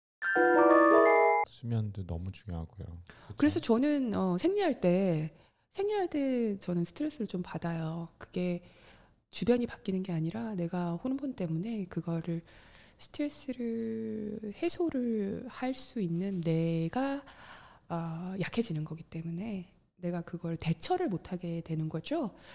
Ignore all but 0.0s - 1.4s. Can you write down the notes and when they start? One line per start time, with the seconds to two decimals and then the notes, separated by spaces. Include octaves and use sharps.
0.22 F6 G6 A6
0.36 D#4 F4 B4 F#5
0.54 E4 D5 A#5 D6
0.69 D#5 C#6 D#6 A6
0.91 G#4 A#4 E5 B5
1.06 G#5 C7